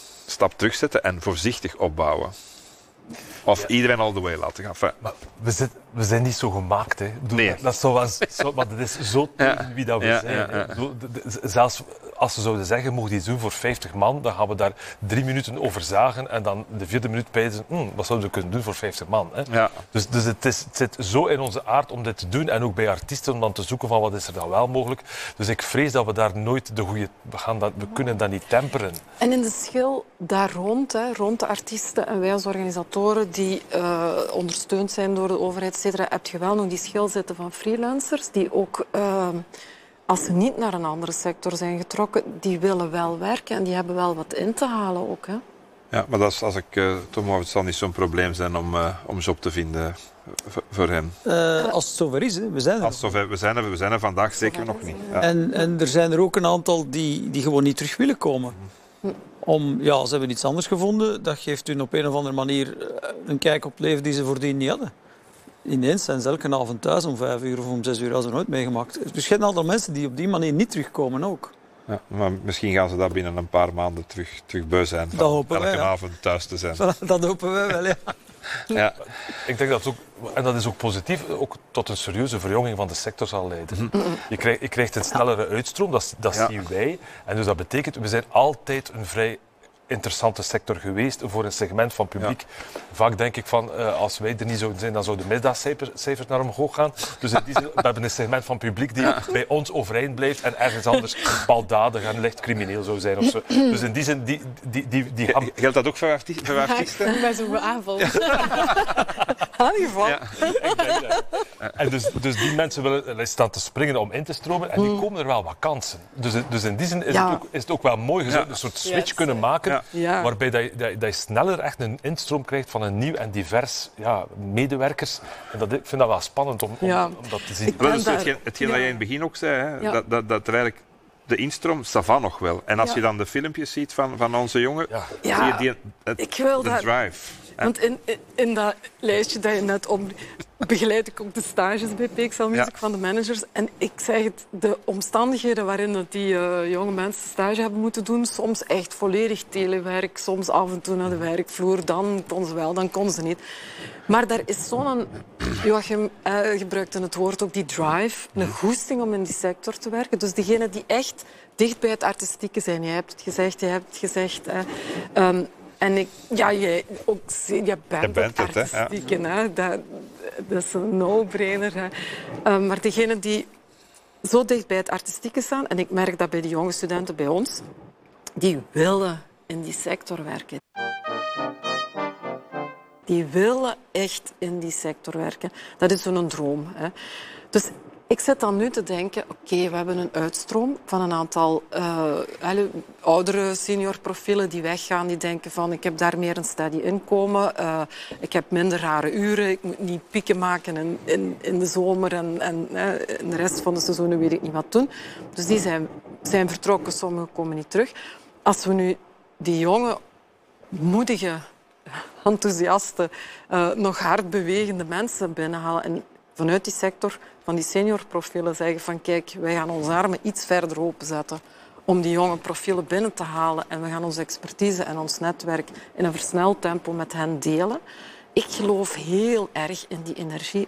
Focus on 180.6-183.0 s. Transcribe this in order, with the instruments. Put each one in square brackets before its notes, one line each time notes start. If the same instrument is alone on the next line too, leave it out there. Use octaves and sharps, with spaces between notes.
[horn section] A#2 G3 A#3 G5
A#2 A3 D4 D#5
C3 D#3 A#3 D4
C3 F3 A#3 D#5
D#3 G3 D4
C3 F3 A#3 D4
D3 F3 C4 C5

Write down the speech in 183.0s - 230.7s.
Die willen echt in die sector werken. Dat is zo'n droom. Hè. Dus ik zit dan nu te denken, oké, we hebben een uitstroom van een aantal uh, oudere seniorprofielen die weggaan, die denken van ik heb daar meer een steady inkomen, uh, ik heb minder rare uren, ik moet niet pieken maken in, in, in de zomer en, en uh, in de rest van de seizoenen weet ik niet wat doen. Dus die zijn, zijn vertrokken, sommigen komen niet terug. Als we nu die jonge, moedige, enthousiaste, nog hard bewegende mensen binnenhalen en vanuit die sector van die seniorprofielen zeggen van kijk, wij gaan onze armen iets verder openzetten om die jonge profielen binnen te halen en we gaan onze expertise en ons netwerk in een versneld tempo met hen delen. Ik geloof heel erg in die energie.